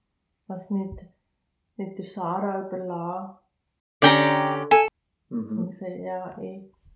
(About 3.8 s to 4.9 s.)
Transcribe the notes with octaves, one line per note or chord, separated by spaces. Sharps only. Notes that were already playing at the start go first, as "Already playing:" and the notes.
D3 C#4 G4 D5 G5 A#5
A4 G#5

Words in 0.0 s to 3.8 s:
Was nicht, nicht der Sarah überlassen.